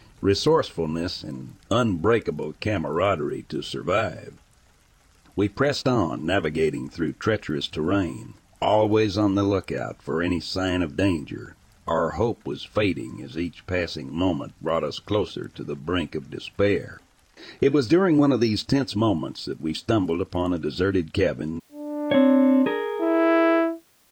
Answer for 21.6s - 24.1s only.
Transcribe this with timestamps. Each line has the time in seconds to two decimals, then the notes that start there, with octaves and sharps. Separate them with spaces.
21.72 D4
22.11 C4 C#5
22.66 G#4 A#4
23.01 E4